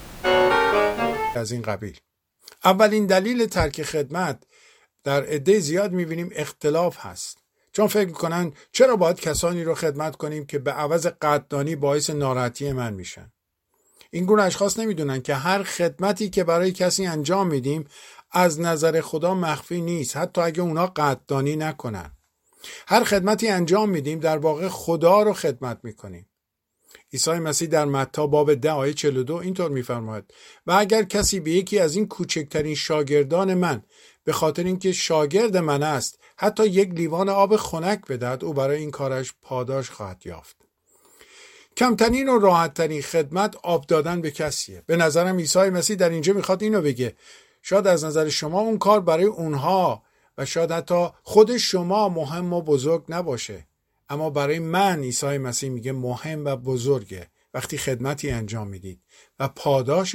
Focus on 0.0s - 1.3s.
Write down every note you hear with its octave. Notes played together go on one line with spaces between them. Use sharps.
D2 B2 F#4 A4 C#5 F#5
A3 C#4 G4 A#4
G#2 G#3 D5
D#2 B2 D3 A#3
A4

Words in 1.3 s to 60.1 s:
از این قبیل. اولین دلیل ترک خدمت در عده زیاد می‌بینیم اختلاف هست. چون فکر می‌کنن چرا باید کسانی رو خدمت کنیم که به عوض قدردانی باعث ناراحتی من میشن؟ این گونه اشخاص نمی‌دونن که هر خدمتی که برای کسی انجام میدیم از نظر خدا مخفی نیست حتی اگه اونا قدردانی نکنن. هر خدمتی انجام میدیم در واقع خدا رو خدمت می‌کنیم. عیسی مسیح در متا باب ده آیه 42 اینطور میفرماید. و اگر کسی به یکی از این کوچکترین شاگردان من به خاطر اینکه شاگرد من است حتی یک لیوان آب خنک بدهد او برای این کارش پاداش خواهد یافت. کمترین و راحتترین خدمت آب دادن به کسیه. به نظرم عیسی مسیح در اینجا می‌خواد اینو بگه. شاید از نظر شما اون کار برای اونها و شاید حتی خود شما مهم و بزرگ نباشه. اما برای من عیسی مسیح میگه مهم و بزرگه. وقتی خدمتی انجام می‌دید و پاداش